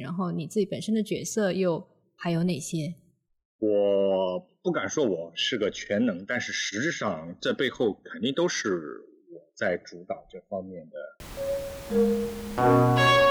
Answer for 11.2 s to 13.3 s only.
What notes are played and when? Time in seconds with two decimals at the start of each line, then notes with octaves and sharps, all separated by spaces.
11.37 C#5
11.90 G#3 A#4
12.58 B2 C#4 A#4
12.97 C#5